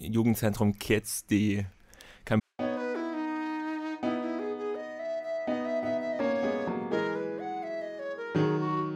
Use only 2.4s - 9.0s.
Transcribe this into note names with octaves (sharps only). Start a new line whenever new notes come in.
B3 D#4 C#5
B4
E4
D#4
B3 D#4 E4
E4
G#4
G#4
D#5
E5
E5
B3 D#4 D#5
E5
B3 D#4 E5
E5
D#5
A#3 C#4 C#5
G#3 B3
F#3 A#3
E3 G#3 A#4
B4
F#5
E5
D#5
C#5
A#4
D#3 F#3 G#4
F#4